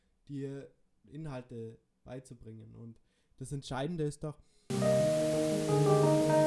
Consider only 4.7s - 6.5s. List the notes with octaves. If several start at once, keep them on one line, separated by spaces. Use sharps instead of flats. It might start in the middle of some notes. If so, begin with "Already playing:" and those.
Already playing: C3 G3 A#3 G4
A#3 D#5
D#3
D#3
D#3
G#3
D3 G#4
G#3 G4
A#3 D#4
D#3
D#4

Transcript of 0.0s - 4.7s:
dir Inhalte beizubringen. Und das Entscheidende ist doch,